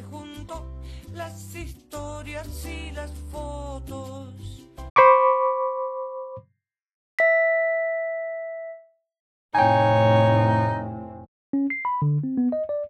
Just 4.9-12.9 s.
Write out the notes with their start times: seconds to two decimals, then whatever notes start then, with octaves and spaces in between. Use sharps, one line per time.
4.96 C5 B5 C#6 D6
7.19 E5 B6
9.55 F1 A2 C4 D#4 C#5 G5 G#5
11.53 C#4
11.70 C7
11.85 B5
12.02 D3
12.24 C4
12.38 B3
12.52 D#5
12.69 D5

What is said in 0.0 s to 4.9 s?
junto, las historias y las fotos.